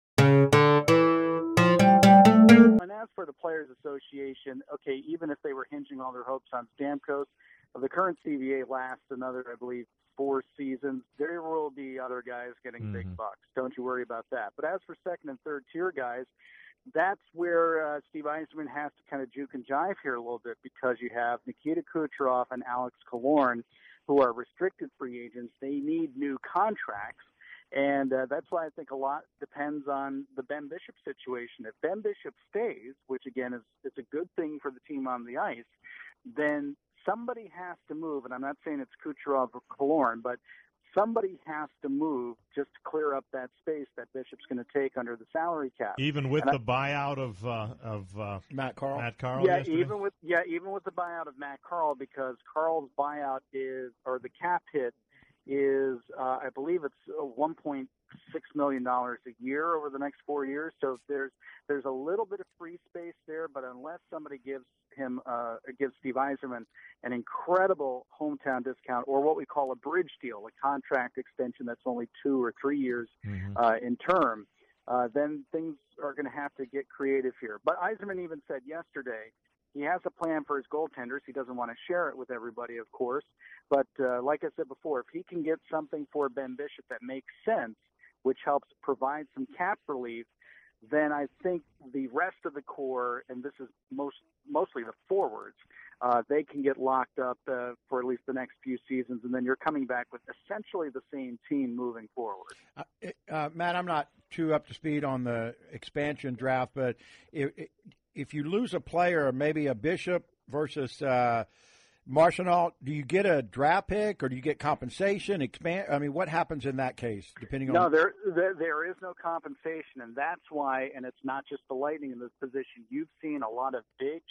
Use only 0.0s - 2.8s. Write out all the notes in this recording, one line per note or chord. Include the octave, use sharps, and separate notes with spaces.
C#3
D3
E3
F3
G3
G3
A3
A#3